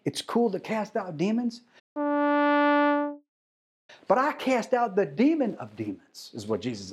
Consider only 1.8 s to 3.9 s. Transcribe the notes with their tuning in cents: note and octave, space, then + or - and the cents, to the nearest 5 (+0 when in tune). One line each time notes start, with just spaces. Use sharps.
D4 -15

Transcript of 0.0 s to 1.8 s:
it's cool to cast out demons,